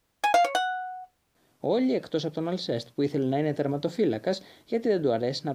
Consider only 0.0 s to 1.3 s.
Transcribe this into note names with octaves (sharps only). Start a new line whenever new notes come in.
G#5
F5
C#5
F#5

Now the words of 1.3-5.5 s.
Όλοι εκτός από τον Αλσέστ που ήθελε να είναι τερματοφύλακας γιατί δεν του αρέσει να